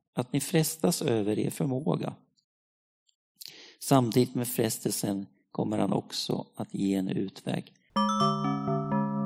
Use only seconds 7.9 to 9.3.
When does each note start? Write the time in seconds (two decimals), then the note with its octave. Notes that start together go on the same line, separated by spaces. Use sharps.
7.96 G#3 D6
8.09 E6
8.20 D3 D6
8.44 C#4
8.68 D3
8.92 G#3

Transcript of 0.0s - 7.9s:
att ni frestas över er förmåga. Samtidigt med frestelsen kommer han också att ge en utväg